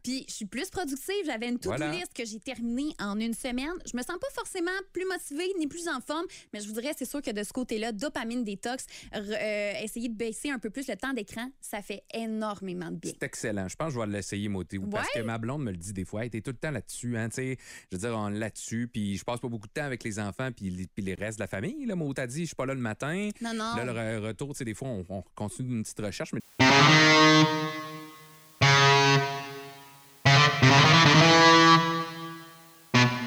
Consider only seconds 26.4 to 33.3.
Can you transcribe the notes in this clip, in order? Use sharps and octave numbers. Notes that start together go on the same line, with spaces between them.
C3
C#3
D3
D#3
C#3
C#3
D3
C3
C#3
D3
D#3
E3
D3
D#3
E3
B2